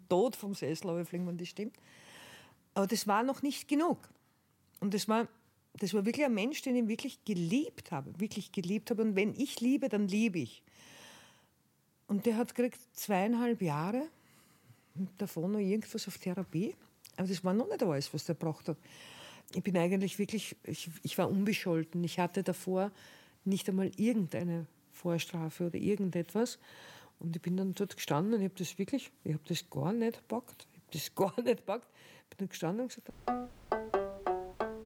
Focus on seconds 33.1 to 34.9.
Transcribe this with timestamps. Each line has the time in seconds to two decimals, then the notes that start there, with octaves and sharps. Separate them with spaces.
33.28 B3
33.72 A3
33.94 G3
34.27 F#3
34.60 A3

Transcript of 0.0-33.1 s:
Tod vom Sessel fliegen, wenn das stimmt. Aber das war noch nicht genug. Und das war, das war wirklich ein Mensch, den ich wirklich geliebt habe. Wirklich geliebt habe. Und wenn ich liebe, dann liebe ich. Und der hat gekriegt zweieinhalb Jahre davon noch irgendwas auf Therapie. Aber das war noch nicht alles, was der braucht hat ich bin eigentlich wirklich, ich, ich war unbescholten. Ich hatte davor nicht einmal irgendeine Vorstrafe oder irgendetwas. Und ich bin dann dort gestanden und ich habe das wirklich, ich habe das gar nicht gepackt. Ich habe das gar nicht gepackt. Ich bin dann gestanden und gesagt,